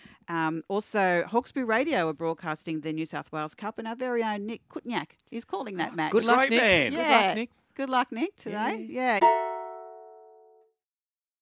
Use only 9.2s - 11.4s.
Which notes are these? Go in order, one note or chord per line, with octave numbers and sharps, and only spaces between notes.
F#4 A4 E5 A#5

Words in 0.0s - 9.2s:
Um, also, Hawkesbury Radio are broadcasting the New South Wales Cup, and our very own Nick Kutniak is calling that match. Good luck, Nick. man. Yeah. Good luck, Nick. Good luck, Nick, today. Yeah.